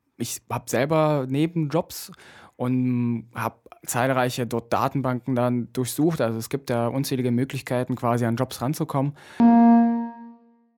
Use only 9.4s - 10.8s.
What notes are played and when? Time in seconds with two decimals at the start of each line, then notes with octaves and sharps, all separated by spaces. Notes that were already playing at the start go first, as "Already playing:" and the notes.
Already playing: A#3